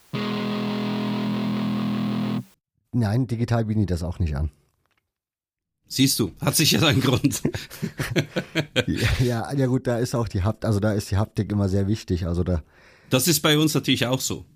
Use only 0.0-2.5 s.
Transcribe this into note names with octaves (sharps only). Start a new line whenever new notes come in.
B2 G#3